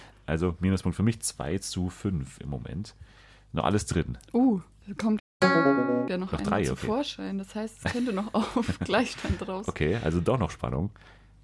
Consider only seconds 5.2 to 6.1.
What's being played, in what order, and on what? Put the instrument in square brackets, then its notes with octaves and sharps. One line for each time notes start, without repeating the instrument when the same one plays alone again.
[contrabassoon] F#3 [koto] C#4
[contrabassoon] E3
C#3
B2
B2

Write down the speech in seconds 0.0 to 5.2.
Also Minuspunkt für mich 2 zu 5 im Moment. Noch alles drin. Uh, da kommt